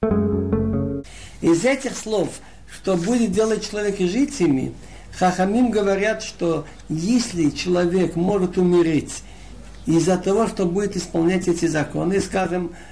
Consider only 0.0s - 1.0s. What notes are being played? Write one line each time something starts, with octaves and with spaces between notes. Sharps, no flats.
A3
F#2 G#3
F#2
F#1 A3
C#3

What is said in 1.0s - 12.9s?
Из этих слов, что будет делать человек и жить ими, Хахамим говорят, что если человек может умереть из-за того, что будет исполнять эти законы, скажем,